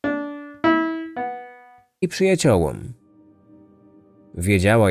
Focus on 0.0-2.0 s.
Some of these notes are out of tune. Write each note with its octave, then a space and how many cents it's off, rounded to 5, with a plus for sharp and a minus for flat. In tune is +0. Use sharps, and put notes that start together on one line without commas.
D4 -20
E4 -30
B3 -10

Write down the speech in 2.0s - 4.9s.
i przyjaciołom. Wiedziała